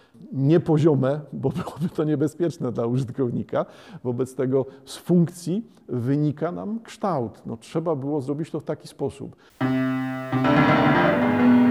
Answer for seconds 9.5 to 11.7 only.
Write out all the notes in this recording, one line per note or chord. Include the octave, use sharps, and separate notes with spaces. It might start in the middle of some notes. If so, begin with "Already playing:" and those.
C3
C3
D2 D3
D#2 D#3
D#2 D#3
D2 D3
D#2 D#3
F2 F3
G2 G3
B2 B3
G#2 G#3
B2 B3